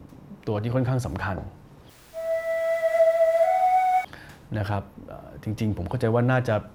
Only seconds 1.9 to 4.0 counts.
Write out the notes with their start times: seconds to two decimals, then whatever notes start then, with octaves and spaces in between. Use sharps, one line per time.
2.14 E5
3.43 F#5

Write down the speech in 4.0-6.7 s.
นะครับเอ่อจริงๆ ผมเข้าใจว่าน่าจะ